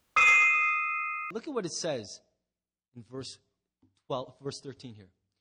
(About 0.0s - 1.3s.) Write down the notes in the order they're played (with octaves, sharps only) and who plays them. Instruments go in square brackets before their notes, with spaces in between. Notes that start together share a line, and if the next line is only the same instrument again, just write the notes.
[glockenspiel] D#6 E6 C7 D#7 E7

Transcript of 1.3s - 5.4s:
Look at what it says in verse 12, verse 13 here.